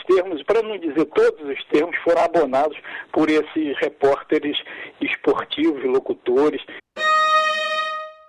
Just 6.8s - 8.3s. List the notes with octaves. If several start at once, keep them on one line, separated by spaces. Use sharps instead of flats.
D#5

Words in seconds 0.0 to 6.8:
termos, para não dizer todos os termos, foram abonados por esses repórteres esportivos, locutores